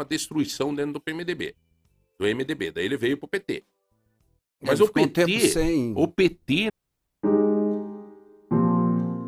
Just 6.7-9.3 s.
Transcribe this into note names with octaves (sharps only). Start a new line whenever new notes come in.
G#3 D#4 G4
A#2 F3 C4 G4